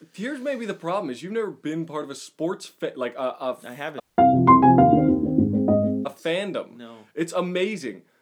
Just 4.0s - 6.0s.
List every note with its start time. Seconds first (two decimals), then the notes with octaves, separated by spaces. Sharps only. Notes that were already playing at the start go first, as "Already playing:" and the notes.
4.18 C2 F5
4.33 C3 F3
4.47 C2 C6
4.62 C3 F3 G#5
4.78 D#2 F5
4.93 D#3 C4
5.08 D#2
5.23 D#3 C4
5.38 G#2
5.53 G#3 C4
5.68 G#2 D#5
5.83 G#3 C4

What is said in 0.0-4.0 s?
Here's maybe the problem is you've never been part of a sports fa- like a a, I haven't.